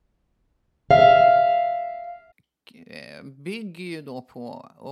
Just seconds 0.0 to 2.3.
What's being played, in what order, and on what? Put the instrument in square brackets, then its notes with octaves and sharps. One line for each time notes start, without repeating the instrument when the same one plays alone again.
[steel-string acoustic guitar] E5 F5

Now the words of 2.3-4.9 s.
eh, bygger ju då på